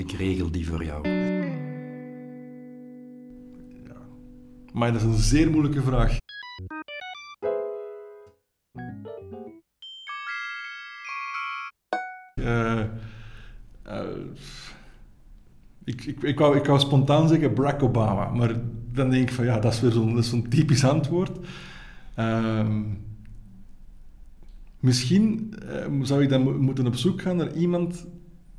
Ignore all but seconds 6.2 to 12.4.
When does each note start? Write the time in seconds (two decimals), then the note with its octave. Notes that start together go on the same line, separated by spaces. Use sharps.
6.29 G#6
6.43 B5
6.59 F#2
6.71 D#4
6.88 D5
7.01 F#5
7.15 D6
7.42 G#4 B4 C5 E5
8.75 A1 B2 F3 B3 F#5 G#6
8.89 G#2 G#3 C#4
9.05 A4 A#4 D5 E5
9.17 F#2 G4
9.31 A3 A#3 G4 G#4 C5 F#5
9.47 E4
9.82 G7
10.07 D6 G#6 C#7
10.27 F6 G#6 B6 C7 E7
10.65 C#7
11.05 C#6 D7 D#7
11.34 C#6 E6 F6 C#7 D7
11.93 F#5